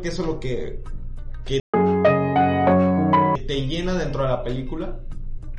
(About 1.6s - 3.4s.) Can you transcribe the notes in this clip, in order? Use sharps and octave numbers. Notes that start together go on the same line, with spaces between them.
F#2 G#4
C#3 D#5
F#1 F#5
F#2 C#5
D#3
B5